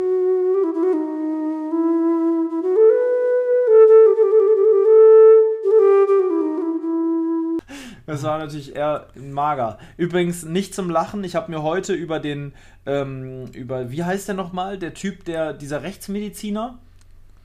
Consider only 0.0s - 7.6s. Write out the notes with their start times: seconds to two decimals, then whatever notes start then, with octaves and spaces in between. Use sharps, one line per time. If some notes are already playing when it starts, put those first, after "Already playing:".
Already playing: F#4
0.54 G4
0.63 E4
0.74 E4
0.83 F#4
0.93 D#4
1.71 E4
2.49 E4
2.62 F#4
2.76 A4
2.89 B4
3.67 A4
3.87 A4
4.06 G4
4.15 A4
4.22 G4
4.31 A4
4.39 G4
4.47 A4
4.55 G4
4.64 A4
4.72 G4
4.85 A4
5.63 G4
5.71 A4
5.78 G4
6.07 G4
6.19 F#4
6.30 E4
6.41 D#4
6.57 F#4
6.61 E4
6.80 E4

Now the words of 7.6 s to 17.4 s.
Das war natürlich eher mager. Übrigens nicht zum Lachen. Ich habe mir heute über den, ähm, über, wie heißt der nochmal? Der Typ, der, dieser Rechtsmediziner?